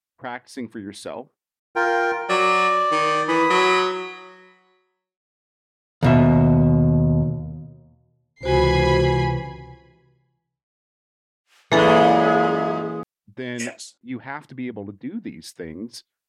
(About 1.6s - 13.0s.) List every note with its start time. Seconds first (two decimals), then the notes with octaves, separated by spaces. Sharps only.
1.76 F4 A#4 G5
2.29 F#3 D5
2.92 D#3
3.28 E3 B5 D#6
3.50 F#3
6.03 D#2 B2 E5
8.43 C#2 C3 E3 F#4 C5 G#5 B5 C7
11.72 F#2 A#2 E3 G#3 A#3 G#4 A4